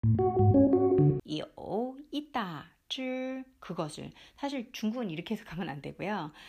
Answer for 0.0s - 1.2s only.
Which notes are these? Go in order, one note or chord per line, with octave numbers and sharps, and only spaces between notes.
A2
F#4
G#2
C#4
F#4
D3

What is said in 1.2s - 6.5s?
요 있다 줄 그것을 사실 중국은 이렇게 해석하면 안 되고요.